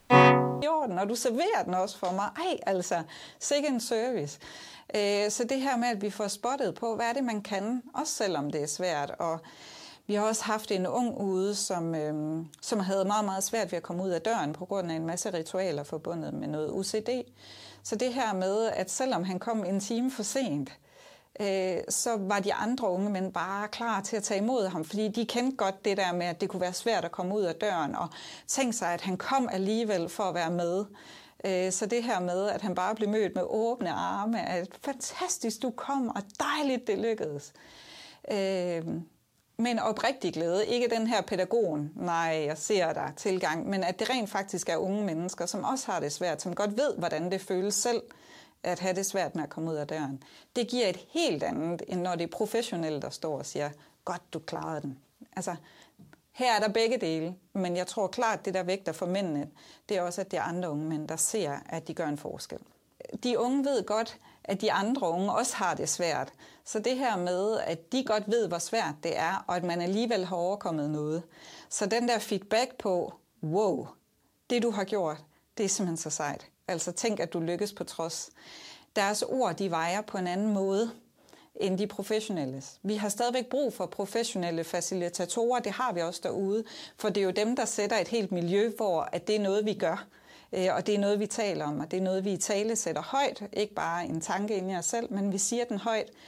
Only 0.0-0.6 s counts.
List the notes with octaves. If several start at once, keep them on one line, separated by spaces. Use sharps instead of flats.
C#3 F#3 B3